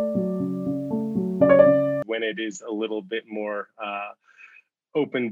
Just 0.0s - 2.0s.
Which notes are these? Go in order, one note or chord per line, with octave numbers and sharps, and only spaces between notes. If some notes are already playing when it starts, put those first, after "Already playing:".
Already playing: A3 D5
F#3
C#3
C#3
A3
F#3
C#3 D5
C#5
D5
C#3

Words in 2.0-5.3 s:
when it is a little bit more uh, open